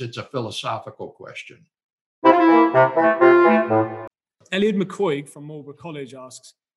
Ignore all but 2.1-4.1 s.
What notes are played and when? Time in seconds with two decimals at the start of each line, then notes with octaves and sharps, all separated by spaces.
2.24 C3 E4
2.32 F4
2.39 E4
2.48 E3 A#3
2.73 C3
2.96 E3 A3
3.21 C3 F4
3.45 E3 A3
3.70 A2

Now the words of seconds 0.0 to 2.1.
It's a philosophical question.